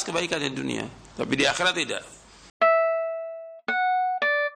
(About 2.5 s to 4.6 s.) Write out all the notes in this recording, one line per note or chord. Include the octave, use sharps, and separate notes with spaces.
E5
F#5
D5